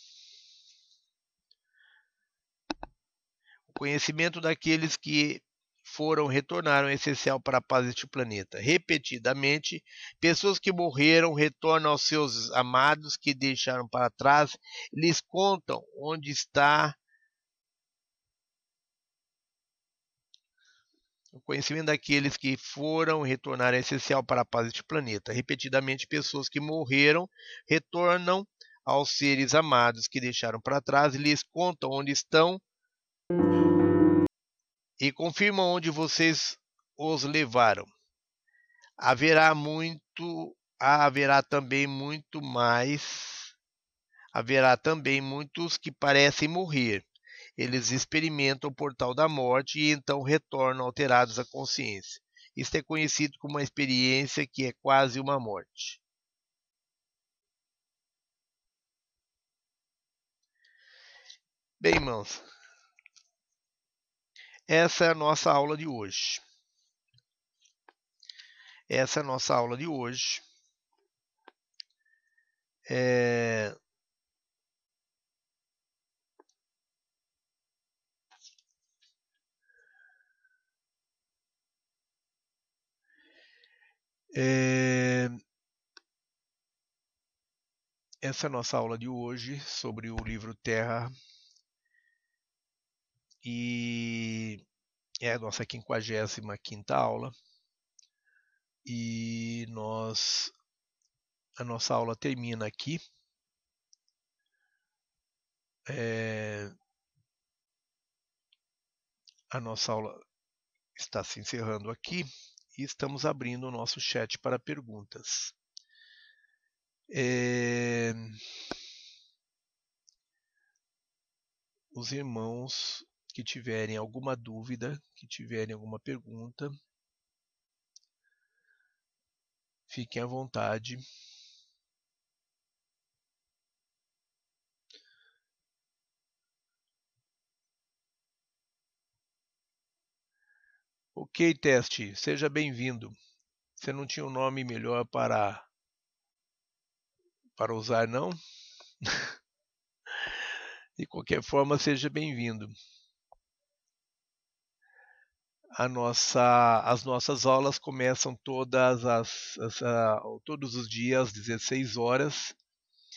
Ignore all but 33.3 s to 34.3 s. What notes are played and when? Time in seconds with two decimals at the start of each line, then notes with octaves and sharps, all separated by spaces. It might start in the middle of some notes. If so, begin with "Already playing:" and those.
Already playing: F3
33.39 G2
33.59 D#3
33.79 G2
34.00 D#3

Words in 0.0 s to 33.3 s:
Conhecimento daqueles que foram retornaram essencial para a paz deste planeta. Repetidamente, pessoas que morreram retornam aos seus amados que deixaram para trás, lhes contam onde está O conhecimento daqueles que foram retornaram é essencial para a paz deste planeta. Repetidamente, pessoas que morreram retornam aos seres amados que deixaram para trás e lhes contam onde estão